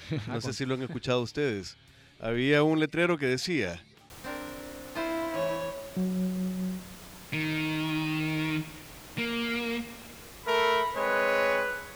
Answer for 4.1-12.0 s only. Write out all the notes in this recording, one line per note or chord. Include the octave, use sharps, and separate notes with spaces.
C4 D4 A#4
E4 F4 C5
E3 A3 C#5
F#3
D#3
A#3
A3 A4 A#4 B5
G#3 C4 B4 C#5